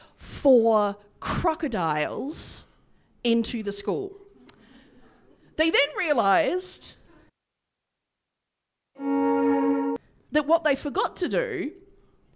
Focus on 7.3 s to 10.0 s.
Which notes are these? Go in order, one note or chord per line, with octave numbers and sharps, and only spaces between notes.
C#4 A#4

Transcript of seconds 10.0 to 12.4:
that what they forgot to do,